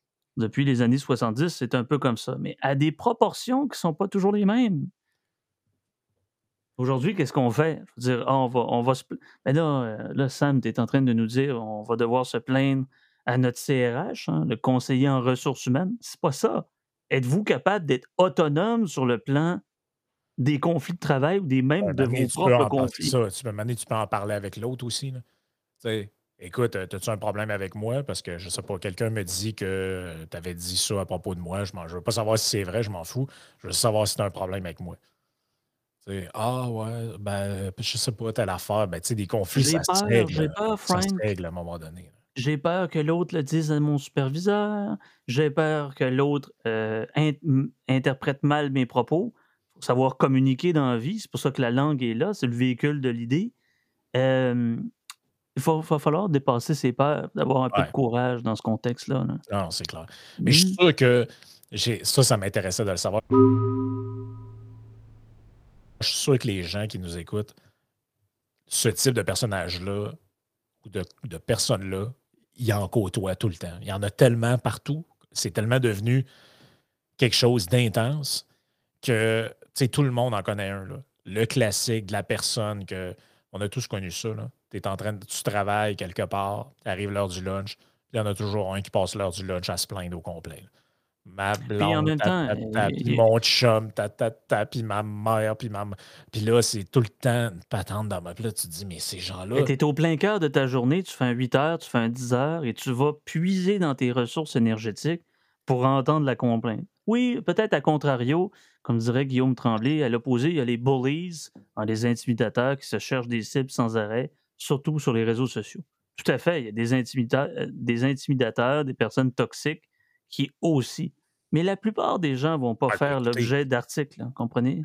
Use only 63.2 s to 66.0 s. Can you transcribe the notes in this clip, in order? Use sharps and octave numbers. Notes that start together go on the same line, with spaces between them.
A2 C4 G4 B5 D#6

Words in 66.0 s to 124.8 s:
Je suis sûr que les gens qui nous écoutent, ce type de personnage-là ou de, de personnes-là, il en côtoie tout le temps. Il y en a tellement partout. C'est tellement devenu quelque chose d'intense que tout le monde en connaît un. Le classique de la personne que On a tous connu ça. Es en train de, tu travailles quelque part, tu arrives l'heure du lunch, il y en a toujours un qui passe l'heure du lunch à se plaindre au complet. Ma blonde, mon chum, ta, ta, puis ma mère, puis ma... Puis là, c'est tout le temps une patente dans ma... Puis là, tu te dis, mais ces gens-là... Tu es au plein cœur de ta journée, tu fais un 8 heures, tu fais un 10 heures, et tu vas puiser dans tes ressources énergétiques pour entendre la complainte. Oui, peut-être à contrario, comme dirait Guillaume Tremblay, à l'opposé, il y a les bullies, hein, les intimidateurs qui se cherchent des cibles sans arrêt, surtout sur les réseaux sociaux. Tout à fait, il y a des, euh, des intimidateurs, des personnes toxiques qui aussi. Mais la plupart des gens ne vont pas faire l'objet d'articles, hein, comprenez?